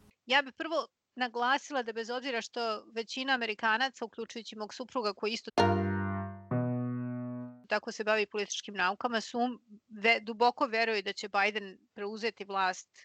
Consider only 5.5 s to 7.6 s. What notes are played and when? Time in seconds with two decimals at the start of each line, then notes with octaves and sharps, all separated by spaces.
5.58 G2 F4 A#4 A#5
6.51 B2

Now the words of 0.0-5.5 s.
Ja bih prvo naglasila da bez obzira što većina Amerikanaca, uključujući mog supruga koji isto